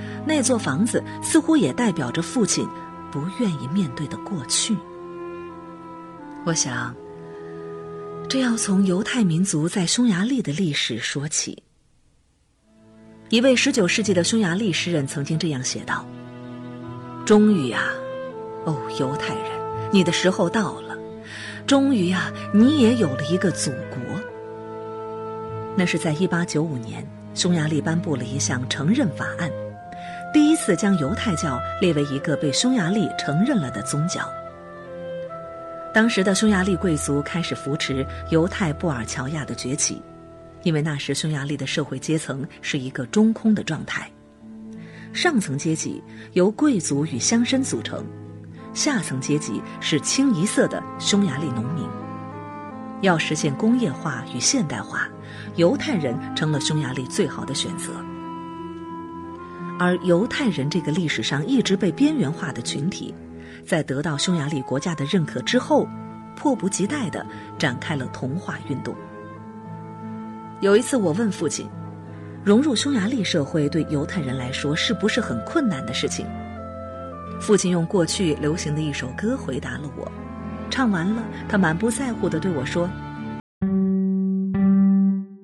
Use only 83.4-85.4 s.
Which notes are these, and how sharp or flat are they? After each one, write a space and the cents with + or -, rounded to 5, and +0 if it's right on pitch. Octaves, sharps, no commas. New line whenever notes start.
G3 -45
G3 -15